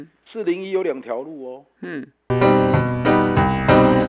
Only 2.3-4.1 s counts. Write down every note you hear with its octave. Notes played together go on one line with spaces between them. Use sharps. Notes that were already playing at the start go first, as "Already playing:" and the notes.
Already playing: B2 G4
G3 C4 D#4
B2
G3 B3 D#4
C2
B2 G3 C4 D#4